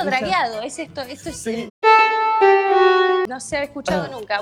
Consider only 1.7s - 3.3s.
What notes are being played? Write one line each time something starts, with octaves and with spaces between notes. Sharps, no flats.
A4
G4
F#4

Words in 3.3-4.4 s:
no se ha escuchado nunca.